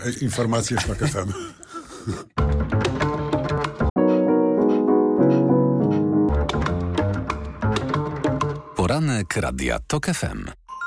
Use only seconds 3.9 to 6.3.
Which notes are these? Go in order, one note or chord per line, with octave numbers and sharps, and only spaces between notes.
F#3 B3 D#4 A#4 C#5
F#3 B3 D#4 A#4 C#5
G#3 B3 D#4 F#4
G#3 B3 D#4 F#4
C#3 F#3 B3 E4 B4
C#3 F#3 B3 E4 B4
G#2 D#3 G#3
D#3 G#3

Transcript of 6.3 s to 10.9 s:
Poranek Radia TOK FM.